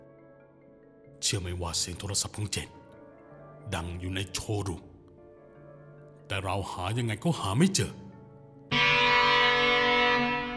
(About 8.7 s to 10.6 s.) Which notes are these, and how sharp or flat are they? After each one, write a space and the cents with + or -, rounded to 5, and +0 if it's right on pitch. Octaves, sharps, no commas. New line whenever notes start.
D3 -25 B3 -25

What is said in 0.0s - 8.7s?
เชื่อไหมว่าเสียงโทรศัพท์ของเจนดังอยู่ในโชว์รูมแต่เราหายังไงก็หาไม่เจอ